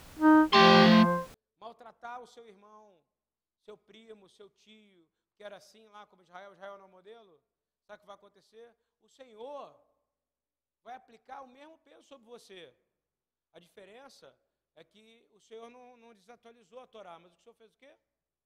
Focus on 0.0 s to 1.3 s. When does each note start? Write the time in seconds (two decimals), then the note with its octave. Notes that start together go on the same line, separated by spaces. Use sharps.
0.19 D#4
0.53 F3 A3 G4 C6
0.90 C5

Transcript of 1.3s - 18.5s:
maltratar o seu irmão, seu primo, seu tio, que era assim lá como Israel, Israel não é modelo, sabe o que vai acontecer? O Senhor vai aplicar o mesmo peso sobre você. A diferença é que o Senhor não, não desatualizou a Torá, mas o Senhor fez o quê?